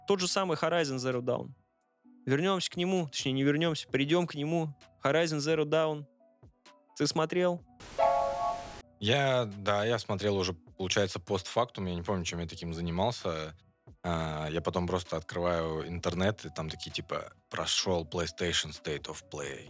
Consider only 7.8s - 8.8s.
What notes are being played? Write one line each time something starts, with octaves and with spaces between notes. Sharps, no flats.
C#5 E5 F5 G#5 A5 C#6